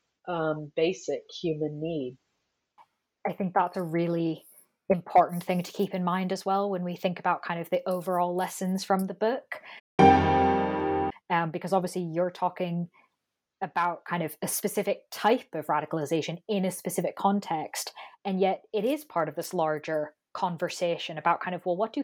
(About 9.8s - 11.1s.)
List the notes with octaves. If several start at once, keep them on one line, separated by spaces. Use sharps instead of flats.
F2 D#3 G3 G5